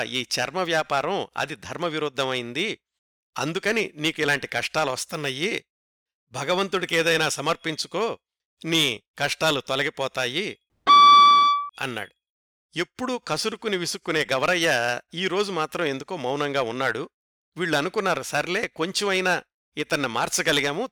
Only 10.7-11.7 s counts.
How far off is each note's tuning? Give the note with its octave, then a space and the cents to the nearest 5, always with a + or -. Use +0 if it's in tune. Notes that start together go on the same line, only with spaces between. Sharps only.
D6 -30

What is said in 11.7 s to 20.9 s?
అన్నాడు. ఎప్పుడూ కసురుకుని విసుక్కునే గవరయ్య ఈరోజు మాత్రం ఎందుకో మౌనంగా ఉన్నాడు. వీళ్ళనుకున్నారు సర్లే కొంచెమైనా ఇతన్ని మార్చగలిగాము